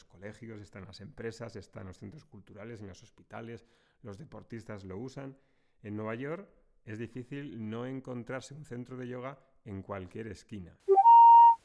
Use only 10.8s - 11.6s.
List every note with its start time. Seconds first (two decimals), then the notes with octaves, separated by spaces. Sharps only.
10.88 G4
10.95 G5
11.03 A#5